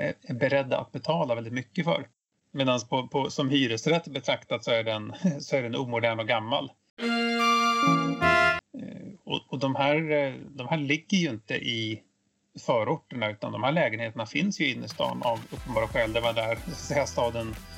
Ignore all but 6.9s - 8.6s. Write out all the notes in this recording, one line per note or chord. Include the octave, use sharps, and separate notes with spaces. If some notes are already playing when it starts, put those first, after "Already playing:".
A#3 F5
D6
E3 C#4
E2 F4 E5